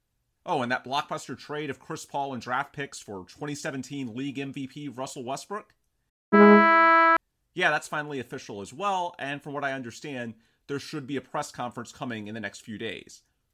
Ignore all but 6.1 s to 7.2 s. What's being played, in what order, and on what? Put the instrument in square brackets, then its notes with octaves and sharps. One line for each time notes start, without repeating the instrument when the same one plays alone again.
[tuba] G#3 [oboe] E4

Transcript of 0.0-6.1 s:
Oh, and that blockbuster trade of Chris Paul and draft picks for 2017 League MVP Russell Westbrook?